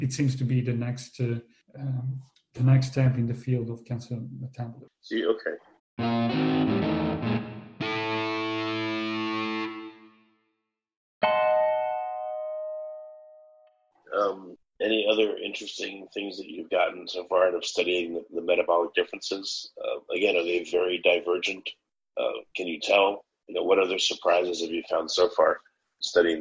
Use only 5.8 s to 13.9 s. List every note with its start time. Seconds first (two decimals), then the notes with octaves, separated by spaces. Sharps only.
5.99 A#2 A#3 F4
6.29 D#3 C4 F#4
6.67 A2 G3
6.81 E2 D#3 A3 D#4
7.22 A#2 G#3
7.81 E4 A4
11.23 D#5 F#5 A5 C6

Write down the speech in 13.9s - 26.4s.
Um, any other interesting things that you've gotten so far out of studying the, the metabolic differences? Uh, again, are they very divergent? Uh, can you tell? You know, what other surprises have you found so far studying